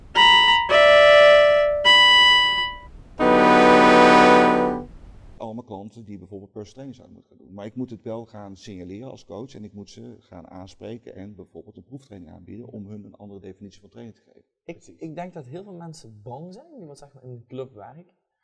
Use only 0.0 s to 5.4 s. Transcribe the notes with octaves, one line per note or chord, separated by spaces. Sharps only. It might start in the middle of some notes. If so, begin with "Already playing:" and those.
A#5 B5
D5 E5
B5
D3 F#3 B3 D#4 G4 B4